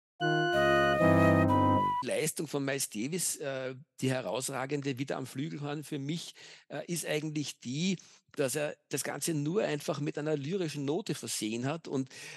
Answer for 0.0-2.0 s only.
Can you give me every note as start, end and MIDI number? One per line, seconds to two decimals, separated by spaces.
0.21 0.45 51
0.21 0.92 65
0.21 0.92 90
0.53 0.96 37
0.53 1.43 75
1.00 1.76 43
1.00 1.47 52
1.00 1.76 60
1.00 1.76 63
1.49 1.88 31
1.49 2.00 83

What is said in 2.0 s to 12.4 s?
Leistung von Miles Davis, äh, die herausragende wieder am Flügelhorn für mich, äh, ist eigentlich die, dass er das Ganze nur einfach mit einer lyrischen Note versehen hat und